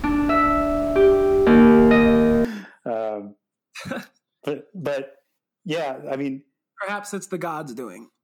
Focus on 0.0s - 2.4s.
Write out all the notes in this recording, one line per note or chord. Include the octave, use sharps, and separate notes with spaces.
D4
E5
G4
D#2
D#5